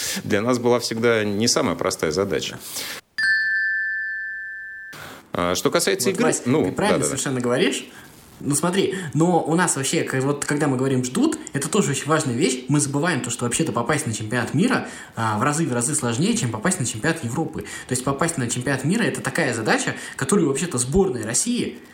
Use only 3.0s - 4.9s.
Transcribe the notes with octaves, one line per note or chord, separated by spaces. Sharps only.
A6
G6